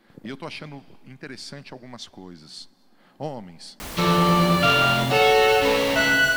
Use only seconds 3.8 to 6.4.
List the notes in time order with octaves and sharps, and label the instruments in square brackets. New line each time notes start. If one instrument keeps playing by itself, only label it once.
[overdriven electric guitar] E2 F3 [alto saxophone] A4 [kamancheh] D5
[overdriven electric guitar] C3 A3 [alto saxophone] F5
[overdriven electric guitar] F#4 [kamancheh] A4 [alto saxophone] C#5
[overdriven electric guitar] C#3 B4
[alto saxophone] E5 [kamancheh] F#6